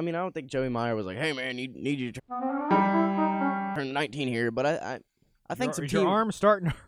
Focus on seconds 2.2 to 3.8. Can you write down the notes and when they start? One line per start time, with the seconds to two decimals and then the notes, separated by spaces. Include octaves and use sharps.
2.31 B3
2.40 C4
2.50 C#4
2.60 D4
2.70 G3 D#4
2.94 E4
3.18 D#4
3.40 C#4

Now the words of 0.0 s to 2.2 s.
I mean, I don't think Joey Meyer was like, "Hey, man, need need you to